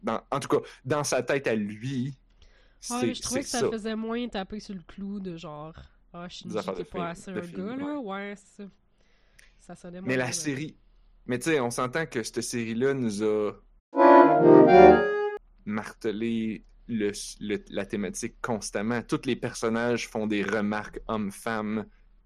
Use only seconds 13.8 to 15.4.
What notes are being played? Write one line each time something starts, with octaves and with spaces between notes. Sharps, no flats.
C#4 D4 E4 F4 B4
D#3 F4
C3 D#3 F3 A#3
D#2 F#3 G3 F#4 F5 G5
G#4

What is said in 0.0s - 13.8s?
Dans, en tout cas, dans sa tête à lui. Ah, c'est, mais je trouvais que ça, faisait moins taper sur le clou de genre. Ah, Shinji, affaires de t'es pas assez un gars, là. Ouais, c'est ça. Ça sonnait moins Mais la série. Mais tu sais, on s'entend que cette série-là nous a